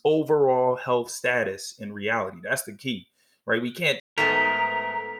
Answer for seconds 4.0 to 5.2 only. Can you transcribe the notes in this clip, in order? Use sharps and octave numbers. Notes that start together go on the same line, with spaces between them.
G#2 A3 B3 A#4 B6